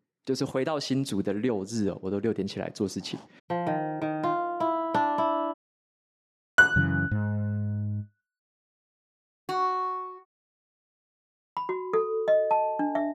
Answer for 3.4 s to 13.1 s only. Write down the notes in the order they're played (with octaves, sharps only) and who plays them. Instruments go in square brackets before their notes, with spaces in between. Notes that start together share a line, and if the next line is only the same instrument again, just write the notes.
[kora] F3
D#3
D#3
F4
E4
D4
E4
[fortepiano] F#6
[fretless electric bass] F#2 C#3 E3
G#2
[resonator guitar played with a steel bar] F#4
[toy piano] B5
F#4
A4
D#5
A5
D4
E5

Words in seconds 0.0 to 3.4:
就是回到新竹的六日哦，我都六点起来做事情。